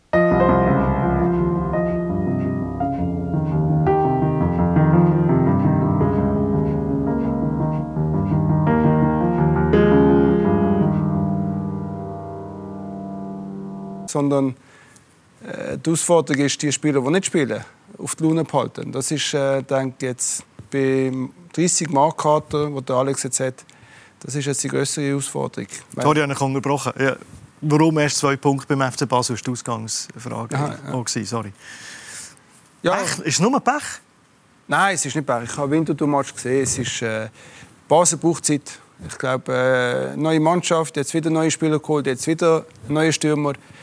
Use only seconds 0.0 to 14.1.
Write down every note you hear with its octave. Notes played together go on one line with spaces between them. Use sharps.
F3 D#5
C2
C5
C2
C#2
C#2
F3
F3
D#2
F3
F3 D#5
F3
G2
C3
C3
C2
C#3 F5
F2
C#3
D#3
D#2
D#3
D#3 G4
C3
D#3
F2
F2
D#3
F3
F3
C3
G2
D#3
G2
C#2 G#3
C#2
C#2
D#2
D#2
C#3
C#2 A#3
C#2
D#3
D#3
D#3
D#2
G2
D#3
D#3
D#2 A#3
D#3
D#3
F3
D#2
D#2
F3 G#3
C#3
F3
F3
G2
G2
D#3
D#3
G2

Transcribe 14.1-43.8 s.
Sondern äh, die Herausforderung ist, die Spieler, die nicht spielen, auf die Laune zu halten. Das ist, äh, denke ich, jetzt bei 30 Markkarten, die der Alex jetzt hat, das ist jetzt die größere Herausforderung. Sorry, ich habe unterbrochen. Ja. Warum erst zwei Punkte beim FC Basel? Das war die Ausgangsfrage. Aha, ja. oh, sorry. Ja. Pech? Ist es nur Pech? Nein, es ist nicht Pech. Ich habe Winterthur-Match gesehen. Es ist, äh, Basel braucht Zeit. Ich glaube, äh, neue Mannschaft, jetzt wieder neue Spieler geholt, jetzt wieder neue Stürmer.